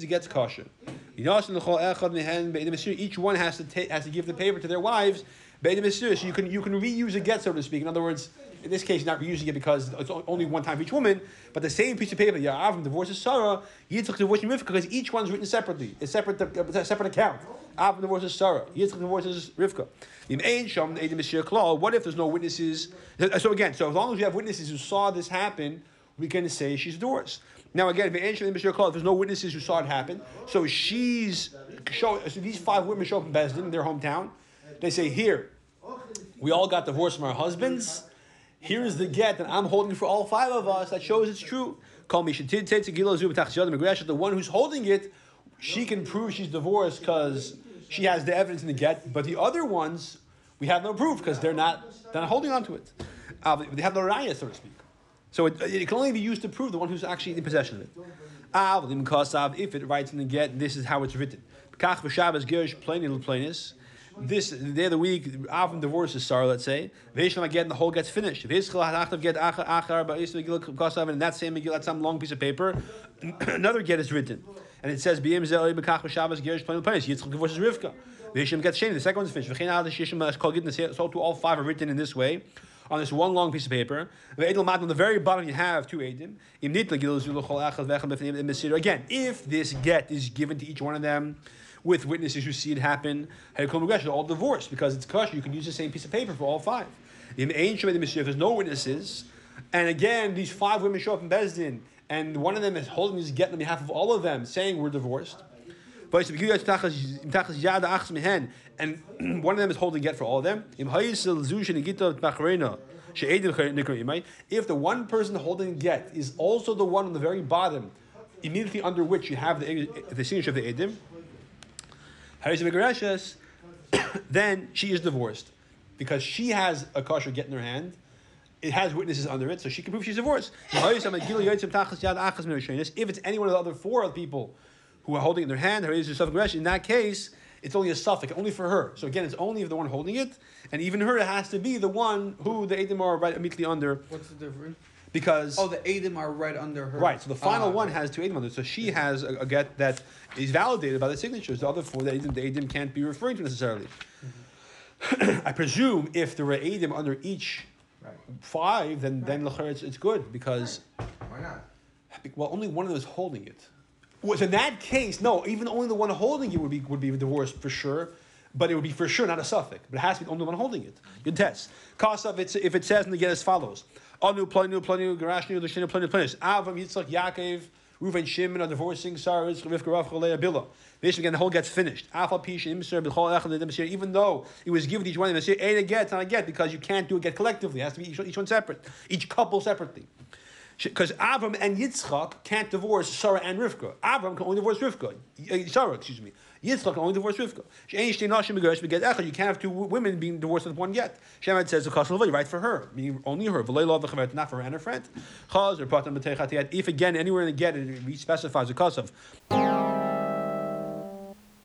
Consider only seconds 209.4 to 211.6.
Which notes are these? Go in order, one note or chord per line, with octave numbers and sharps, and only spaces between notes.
D#3 G3 G#3 C4 E5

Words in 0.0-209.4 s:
it gets kosher. Each one has to ta- has to give the paper to their wives. So you can you can reuse a get, so to speak. In other words, in this case, you're not reusing it because it's only one time for each woman. But the same piece of paper, Avram divorces Sarah, Yitzchak divorces Rivka, because each one's written separately. It's separate, a separate account. Avram divorces Sarah, Yitzchak divorces Rivka. What if there's no witnesses? So again, so as long as you have witnesses who saw this happen, we can say she's divorced. Now again, if there's no witnesses who saw it happen, so she's show. So these five women show up in Besdin, in their hometown. They say, "Here, we all got divorced from our husbands. Here is the get that I'm holding for all five of us. That shows it's true. Call me The one who's holding it, she can prove she's divorced because she has the evidence in the get. But the other ones, we have no proof because they're not they're not holding on to it. Uh, they have no raya, so to speak. So it, it, can only be used to prove the one who's actually in possession of it. If it writes in the get, this is how it's written. This day of the week, Avram divorces Sarah, let's say. Veishlam get and the whole gets finished. get and in that same Megillah, some long piece of paper, another get is written. And it says, B'yim zeli b'kach v'shabbos gerish plain plain. Yitzchak divorces Rivka. Veishlam gets shame. The second one's finished. V'chein ad shishim kol gittin. So to all five are written in this way on this one long piece of paper. On the very bottom, you have two edim. Again, if this get is given to each one of them with witnesses who see it happen, all divorced because it's kosher. You can use the same piece of paper for all five. If there's no witnesses, and again, these five women show up in Bezdin, and one of them is holding this get on behalf of all of them, saying we're divorced. And one of them is holding get for all of them. If the one person holding get is also the one on the very bottom, immediately under which you have the, the signature of the Edim, then she is divorced. Because she has a kosher get in her hand, it has witnesses under it, so she can prove she's divorced. If it's any one of the other four people who are holding it in their hand, in that case, it's only a suffix, only for her. So again, it's only if the one holding it, and even her, it has to be the one who the Edom are right immediately under, What's the difference? Because Oh, the Adam are right under her. Right. So the final Ah, one has two Adim on it. So she has a, a get that is validated by the signatures. The other four, the Adim, the Adim can't be referring to necessarily. I presume if there were Adim under each Right. five, then then l'chayr it's, it's good because Why not? well only one of them is holding it. Was in that case, no, even only the one holding it would be would be divorced for sure. But it would be for sure not a suffix. But it has to be the only one holding it. Good test. Cost of it if it says in the get as follows: Anu. Avram Yitzchak Yaakov. Reuven Shimon are divorcing Sarah, Rivka, Rachel, Leah, Billah. This again, the whole gets finished. Even though it was given to each one of them, ain't a get, not a get, because you can't do a get collectively. It has to be each, each one separate, each couple separately. Because Avram and Yitzchak can't divorce Sarah and Rivka. Avram can only divorce Rivka. Uh, Sarah, excuse me. Yitzchak can only divorce Rivka. You can't have two women being divorced with one yet. Shemad says right for her, meaning only her. Not for her and her friend. If again anywhere in the get it specifies the kasav.